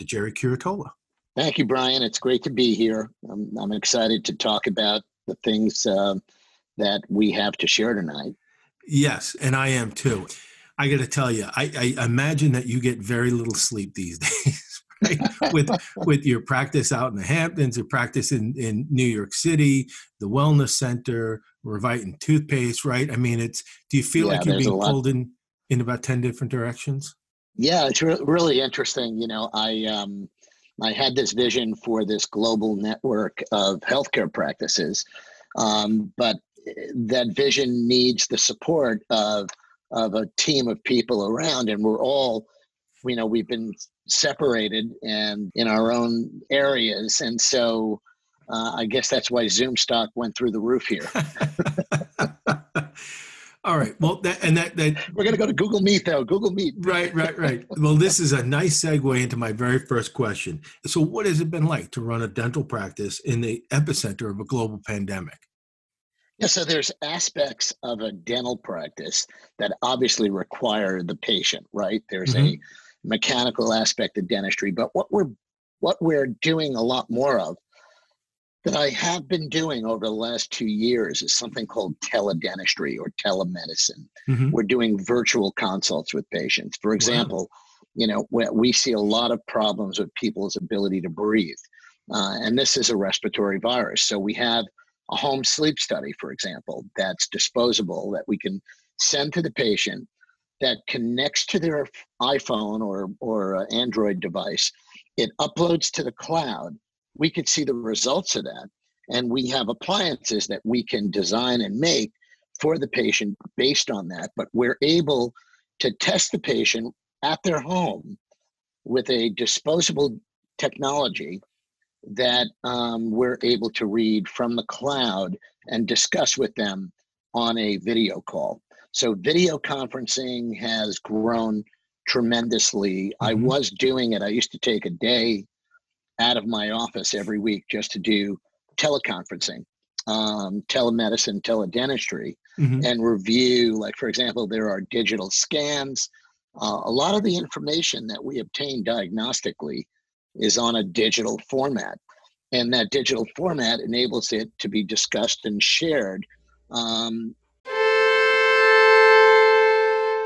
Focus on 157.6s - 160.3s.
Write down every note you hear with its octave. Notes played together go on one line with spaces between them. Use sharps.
A4 C5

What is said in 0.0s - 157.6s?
Gerry Curatola. Thank you, Brian. It's great to be here. I'm, I'm excited to talk about the things uh, that we have to share tonight. Yes, and I am too. I got to tell you, I, I imagine that you get very little sleep these days. Right? with with your practice out in the Hamptons, your practice in, in New York City, the wellness center, Revitin toothpaste, right? I mean, it's. Do you feel yeah, like you're being pulled in in about ten different directions? Yeah, it's re- really interesting. You know, I um, I had this vision for this global network of healthcare practices, um, but that vision needs the support of of a team of people around, and we're all, you know, we've been separated and in our own areas, and so uh, I guess that's why Zoom stock went through the roof here. All right. Well, that, and that, that we're going to go to Google Meet though. Google Meet. Right, right, right. well, this is a nice segue into my very first question. So, what has it been like to run a dental practice in the epicenter of a global pandemic? Yeah, so there's aspects of a dental practice that obviously require the patient, right? There's mm-hmm. a mechanical aspect of dentistry, but what we're what we're doing a lot more of that I have been doing over the last two years is something called teledentistry or telemedicine. Mm-hmm. We're doing virtual consults with patients. For example, wow. you know, we see a lot of problems with people's ability to breathe. Uh, and this is a respiratory virus. So we have a home sleep study, for example, that's disposable that we can send to the patient that connects to their iPhone or, or Android device. It uploads to the cloud we could see the results of that. And we have appliances that we can design and make for the patient based on that. But we're able to test the patient at their home with a disposable technology that um, we're able to read from the cloud and discuss with them on a video call. So, video conferencing has grown tremendously. Mm-hmm. I was doing it, I used to take a day out of my office every week just to do teleconferencing, um, telemedicine, teledentistry, mm-hmm. and review. Like, for example, there are digital scans. Uh, a lot of the information that we obtain diagnostically is on a digital format. And that digital format enables it to be discussed and shared um,